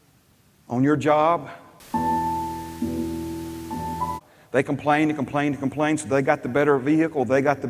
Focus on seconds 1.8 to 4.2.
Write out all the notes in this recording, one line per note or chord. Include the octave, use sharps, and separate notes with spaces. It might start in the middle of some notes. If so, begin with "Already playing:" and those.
E2 B2 B3 A5
E2 B2 B3
E2 B2 B3 A5
B5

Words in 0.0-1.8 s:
On your job,